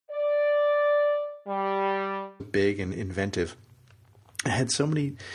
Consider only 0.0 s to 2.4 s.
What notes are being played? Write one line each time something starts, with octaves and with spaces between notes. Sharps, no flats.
D5
G3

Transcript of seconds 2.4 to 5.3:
big and inventive. I had so many